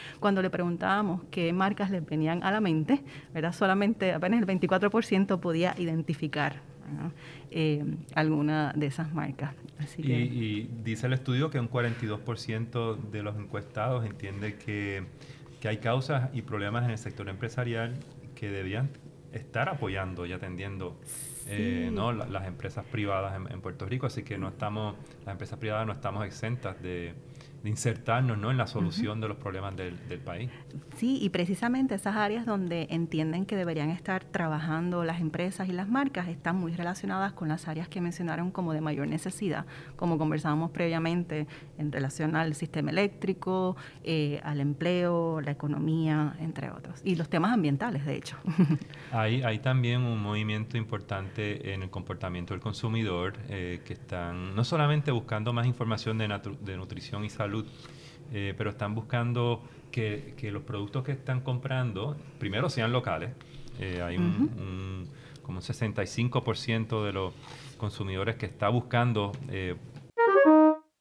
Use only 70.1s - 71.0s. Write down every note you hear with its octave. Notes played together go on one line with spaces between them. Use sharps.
A#4
G4
C#5
D#4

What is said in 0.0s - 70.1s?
cuando le preguntábamos qué marcas les venían a la mente, ¿verdad? solamente apenas el 24% podía identificar eh, alguna de esas marcas. y, dice el estudio que un 42% de los encuestados entiende que, hay causas y problemas en el sector empresarial que debían estar apoyando y atendiendo eh, ¿no? las empresas privadas en, en, Puerto Rico, así que no estamos, las empresas privadas no estamos exentas de, de insertarnos ¿no? en la solución de los problemas del, país. Sí, y precisamente esas áreas donde entienden que deberían estar trabajando las empresas y las marcas están muy relacionadas con las áreas que mencionaron como de mayor necesidad, como conversábamos previamente en relación al sistema eléctrico, eh, al empleo, la economía, entre otros, y los temas ambientales, de hecho. hay, hay también un movimiento importante en el comportamiento del consumidor, eh, que están no solamente buscando más información de, de nutrición y salud, eh, pero están buscando que, los productos que están comprando, primero sean locales. Eh, hay un, como un 65% de los consumidores que está buscando eh,